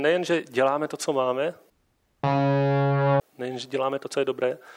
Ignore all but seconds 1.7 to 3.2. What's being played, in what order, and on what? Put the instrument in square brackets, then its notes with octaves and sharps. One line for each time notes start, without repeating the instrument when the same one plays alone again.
[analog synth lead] C#3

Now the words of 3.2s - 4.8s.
nejen, že děláme to, co je dobré,